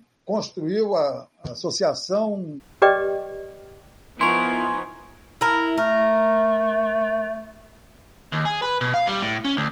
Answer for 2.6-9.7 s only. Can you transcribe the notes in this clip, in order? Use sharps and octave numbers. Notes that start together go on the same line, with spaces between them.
G4 B4 D5 D#5 G5 D6
F3 B3 D#4 E4 A#4 G#5 C6 C#6
E4 A#4
A3 A#4
D#2
G#4
B4
B2
F5
G3
A2
C#4
D2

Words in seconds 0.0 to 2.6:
Construiu a, Associação